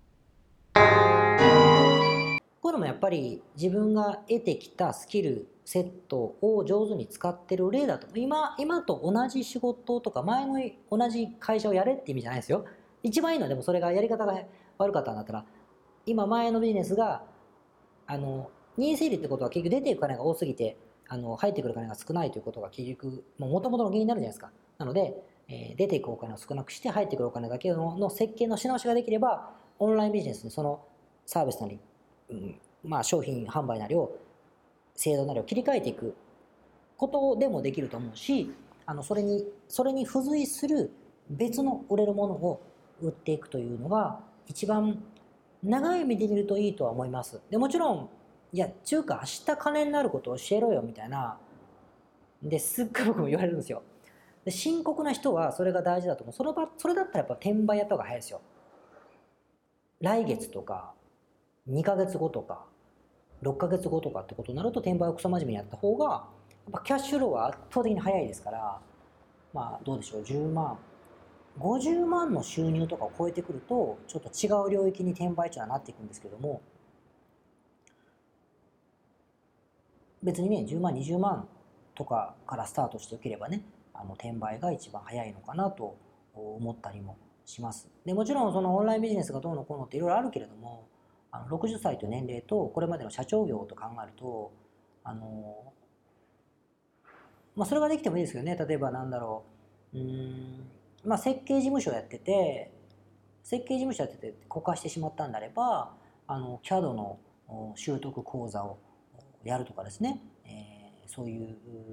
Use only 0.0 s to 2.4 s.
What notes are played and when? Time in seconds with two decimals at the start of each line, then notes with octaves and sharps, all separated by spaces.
0.76 G#2 F3 G#3 F#4 G4
1.38 G1 C3 D#3 B5
1.72 C#4 C#6
2.02 D7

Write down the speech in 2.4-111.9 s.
こういうのもやっぱり自分が得てきたスキル、セットを上手に使ってる例だと。今、今と同じ仕事とか前の同じ会社をやれって意味じゃないですよ。一番いいのはでもそれがやり方が悪かったんだったら、今前のビジネスが、あの、任意整理ってことは結局出ていく金が多すぎて、あの、入ってくる金が少ないということが結局、もともとの原因になるじゃないですか。なので、えー、出ていくお金を少なくして入ってくるお金だけの設計のし直しができれば、オンラインビジネスにそのサービスなりうん、まあ商品販売なりを、制度なりを切り替えていくことでもできると思うし、あの、それに、それに付随する別の売れるものを売っていくというのが一番長い目で見るといいとは思います。で、もちろん、いや、中華明日金になることを教えろよみたいな、で、すっごい僕も言われるんですよ。で、深刻な人はそれが大事だと思う。その場、それだったらやっぱ転売やった方が早いですよ。来月とか、2ヶ月後とか、6ヶ月後とかってことになると、転売をクソ真面目にやった方が、やっぱキャッシュローは圧倒的に早いですから、まあどうでしょう、10万、50万の収入とかを超えてくると、ちょっと違う領域に転売っていうのはなっていくんですけども、別にね、10万、20万 とかからスタートしておければね、あの転売が一番早いのかなと思ったりもします。でもちろんそのオンラインビジネスがどうのこうのっていろいろあるけれども、あの60歳という年齢とこれまでの社長業と考えると あのまあそれができてもいいですけどね。例えばなんだろう。うん。まあ設計事務所やってて設計事務所やってて枯渇してしまったんであれば あの CAD の 習得講座をやるとかですね、えー、そういう